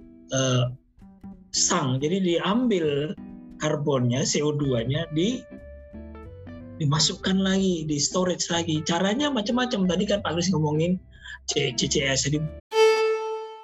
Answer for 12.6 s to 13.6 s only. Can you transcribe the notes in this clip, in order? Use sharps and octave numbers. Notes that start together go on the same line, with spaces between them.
A4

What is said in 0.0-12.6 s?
uh, sang. Jadi diambil karbonnya, CO2-nya di dimasukkan lagi di storage lagi. Caranya macam-macam. Tadi kan Pak Kris ngomongin CCS jadi